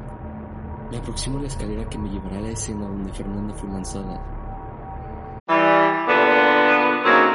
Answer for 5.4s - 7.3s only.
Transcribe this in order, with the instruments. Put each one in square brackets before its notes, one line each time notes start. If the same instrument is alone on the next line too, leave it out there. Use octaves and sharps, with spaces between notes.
[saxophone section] E3 G3
A#2 D3 B3
C#3 F#3 A#3 C4 D#4 C#5